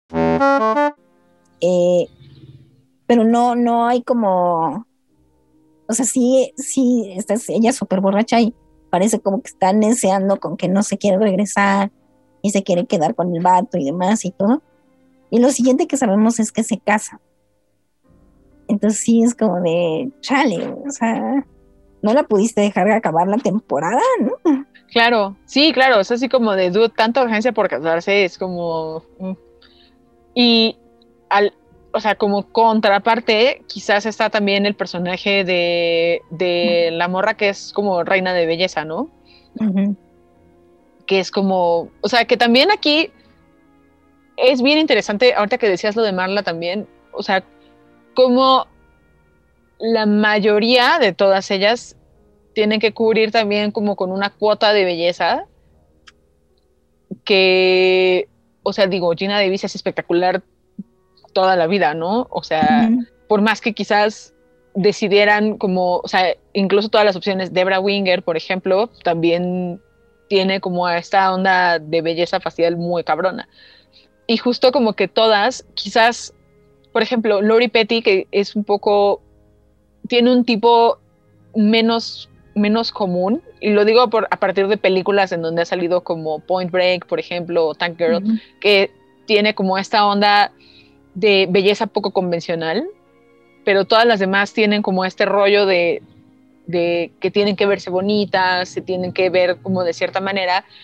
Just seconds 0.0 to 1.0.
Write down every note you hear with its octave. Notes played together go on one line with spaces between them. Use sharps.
E2
C#4
A3
D4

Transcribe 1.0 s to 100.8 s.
eh, pero no, no hay como, o sea, sí, sí, está ella súper borracha y parece como que está deseando con que no se quiere regresar y se quiere quedar con el vato y demás y todo. Y lo siguiente que sabemos es que se casa. Entonces sí es como de, chale, o sea, no la pudiste dejar acabar la temporada, ¿no? Claro, sí, claro, es así como de dude, tanta urgencia por casarse, es como. mm. Y al, o sea, como contraparte, quizás está también el personaje de, de la morra que es como reina de belleza, ¿no? Que es como, o sea, que también aquí es bien interesante, ahorita que decías lo de Marla también, o sea, como la mayoría de todas ellas tienen que cubrir también como con una cuota de belleza que, o sea, digo, Gina Davis es espectacular toda la vida, ¿no? O sea, por más que quizás decidieran como, o sea, incluso todas las opciones, Debra Winger, por ejemplo, también tiene como esta onda de belleza facial muy cabrona. Y justo como que todas, quizás, por ejemplo, Lori Petty, que es un poco, tiene un tipo menos, menos común, y lo digo por, a partir de películas en donde ha salido como Point Break, por ejemplo, o Tank Girl, Ujú. que tiene como esta onda de belleza poco convencional, pero todas las demás tienen como este rollo de, de que tienen que verse bonitas, se tienen que ver como de cierta manera,